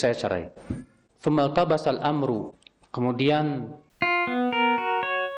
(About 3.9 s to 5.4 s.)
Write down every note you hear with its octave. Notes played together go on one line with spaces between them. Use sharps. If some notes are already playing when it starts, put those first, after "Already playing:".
F4
B3
A#4
F#4
C#5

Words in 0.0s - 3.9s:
saya cerai. Thumal tabasal amru. Kemudian